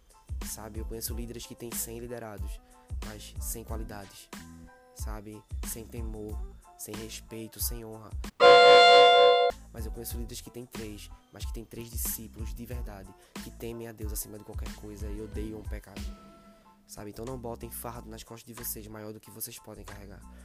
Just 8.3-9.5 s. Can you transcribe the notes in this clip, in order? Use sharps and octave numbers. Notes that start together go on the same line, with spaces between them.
B4 C#5 F5 C6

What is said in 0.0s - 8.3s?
sabe? Eu conheço líderes que têm 100 liderados, mas sem qualidades, sabe? Sem temor, sem respeito, sem honra.